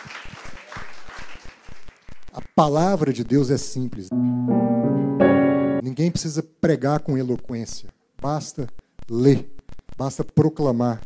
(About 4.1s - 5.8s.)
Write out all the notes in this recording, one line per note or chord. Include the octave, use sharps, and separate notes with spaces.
B2
G3 A#3
C#3
G3 C#4 F#4 C#5